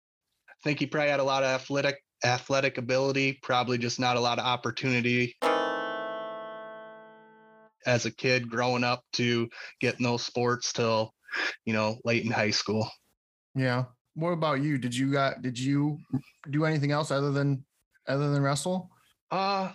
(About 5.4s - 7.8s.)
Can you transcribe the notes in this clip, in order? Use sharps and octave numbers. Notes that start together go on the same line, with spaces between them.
D#3 E3 A3 C4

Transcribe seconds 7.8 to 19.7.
as a kid growing up to get in those sports till, you know, late in high school. Yeah. What about you? Did you got did you do anything else other than other than wrestle? Uh,